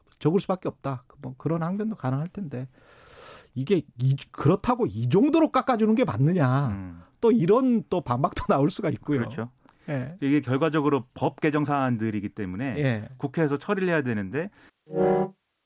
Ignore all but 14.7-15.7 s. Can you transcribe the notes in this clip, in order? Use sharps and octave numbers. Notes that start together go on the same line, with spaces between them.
D#3 F#3 G3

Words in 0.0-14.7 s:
적을 수밖에 없다. 뭐 그런 항변도 가능할 텐데 이게 이, 그렇다고 이 정도로 깎아주는 게 맞느냐 음, 또 이런 또 반박도 나올 수가 있고요. 그렇죠. 예. 이게 결과적으로 법 개정 사안들이기 때문에 예. 국회에서 처리를 해야 되는데